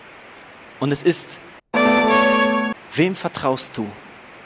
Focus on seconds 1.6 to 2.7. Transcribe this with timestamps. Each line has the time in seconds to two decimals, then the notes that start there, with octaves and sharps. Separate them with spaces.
1.74 A3 B3 D5
1.85 A3 B3
1.97 A3
2.10 C#5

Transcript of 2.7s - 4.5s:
wem vertraust du?